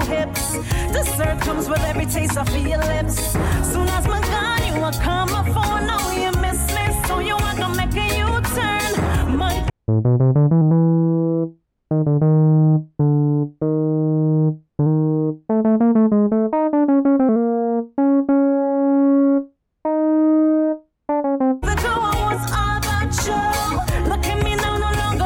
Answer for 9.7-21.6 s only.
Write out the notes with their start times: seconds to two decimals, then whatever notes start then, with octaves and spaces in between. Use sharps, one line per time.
9.88 A2
10.05 B2
10.20 C3
10.35 D3
10.51 E3
10.61 D#3
10.71 E3
11.91 D#3
12.06 D3
12.21 D#3
12.99 D3
13.62 D#3
14.79 D3
14.86 D#3
15.49 A3
15.65 A3
15.80 A#3
15.95 A3
16.12 G#3
16.32 A3
16.53 D#4
16.73 D4
16.88 C#4
17.05 C#4
17.19 C4
17.29 A3
17.36 A#3
17.98 C#4
18.29 C#4
19.85 D#4
21.09 D4
21.24 C#4
21.40 C4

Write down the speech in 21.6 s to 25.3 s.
ago,